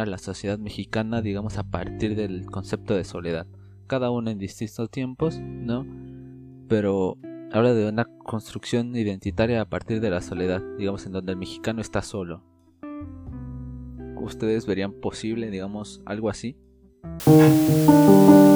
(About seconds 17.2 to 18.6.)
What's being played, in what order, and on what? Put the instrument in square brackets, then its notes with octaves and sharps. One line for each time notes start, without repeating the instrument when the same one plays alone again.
[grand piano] D#3
D#3
D#3
D4
G3
D4